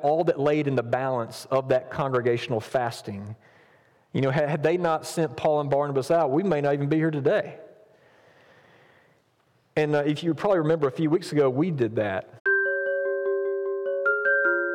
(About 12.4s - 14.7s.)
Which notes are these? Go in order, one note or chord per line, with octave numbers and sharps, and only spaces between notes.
G4 G6
C#5
C#5
G4
G4
G4
G4
C#5
G#4 F6
C#5 G6
F4 F6